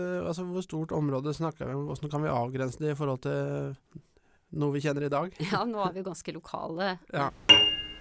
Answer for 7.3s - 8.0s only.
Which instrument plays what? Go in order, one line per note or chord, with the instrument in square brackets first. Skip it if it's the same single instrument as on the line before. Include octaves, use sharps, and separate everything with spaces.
[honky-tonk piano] F7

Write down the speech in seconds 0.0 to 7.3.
altså hvor stort område snakker vi om, hvordan kan vi avgrense det i forhold til noe vi kjenner i dag? Ja, nå er vi ganske lokale Ja.